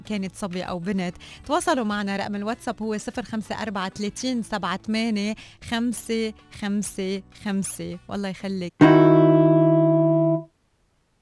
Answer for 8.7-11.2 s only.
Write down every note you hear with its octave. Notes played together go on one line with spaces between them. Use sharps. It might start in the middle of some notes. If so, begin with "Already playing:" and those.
D#3 D#4 E4 F#4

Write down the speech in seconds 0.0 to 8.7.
كانت صبي أو بنت. تواصلوا معنا رقم الواتساب هو 054 38 5 5 5 والله يخلي